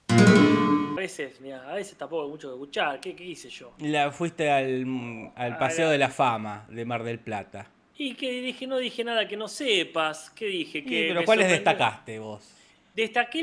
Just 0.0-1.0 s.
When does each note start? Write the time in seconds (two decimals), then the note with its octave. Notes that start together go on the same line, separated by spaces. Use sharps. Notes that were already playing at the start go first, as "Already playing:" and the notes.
0.09 A#2
0.18 G#3
0.27 A3
0.35 D3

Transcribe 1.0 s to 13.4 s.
veces, mira, a veces tampoco hay mucho que escuchar. ¿Qué, qué hice yo? La, fuiste al, al Paseo de la Fama de Mar del Plata. Y que dije, no dije nada que no sepas. ¿Qué dije? Que pero ¿cuáles sorprendió. destacaste vos? Destaqué